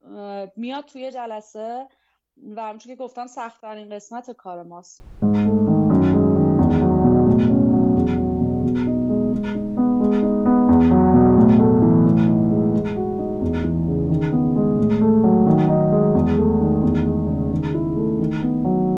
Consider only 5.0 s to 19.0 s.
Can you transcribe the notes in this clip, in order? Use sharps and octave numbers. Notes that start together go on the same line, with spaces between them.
G#2
A3
D#3
F#2
G#3
D#3
E2
F#3
B2
A2
C#4
F#3
E2
F#3
B2
B2
D#4
G#3
G#3
D#4
B3
G#3
D#4
B3
E2
F#3
B2
A2
A3
E3
A2
D#4
G#3
G#3
F#4
D#4
E2
E3
C#3
D#3
B3
G#3
A2
A3
F#3
D#3
D#4
G#3
E2
A3
D#3
E2
G#3
C#3
D#3
E4
A3
D#3
B3
F#3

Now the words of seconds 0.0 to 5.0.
میاد توی جلسه و همچون که گفتم سختترین قسمت کار ماست.